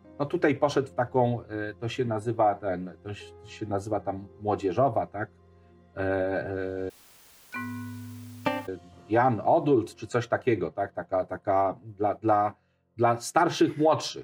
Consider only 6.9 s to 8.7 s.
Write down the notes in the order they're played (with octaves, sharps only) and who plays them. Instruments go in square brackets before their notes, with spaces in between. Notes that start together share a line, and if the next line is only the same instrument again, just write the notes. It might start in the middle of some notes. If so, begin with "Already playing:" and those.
[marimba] G#2 B3 F#6
[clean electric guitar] C4 D4